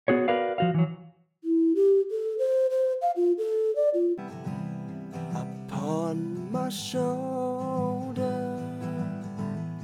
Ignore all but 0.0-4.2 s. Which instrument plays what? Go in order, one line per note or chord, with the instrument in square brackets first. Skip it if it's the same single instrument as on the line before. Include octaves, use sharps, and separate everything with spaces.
[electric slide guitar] B3 F#4 G#4 C#5
F#4 A#4 B4 D5 F5
F3 F#4 F5
E3 F#3
[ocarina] E4
G4
A4
C5
C5
F5
F4
A4
D5
F4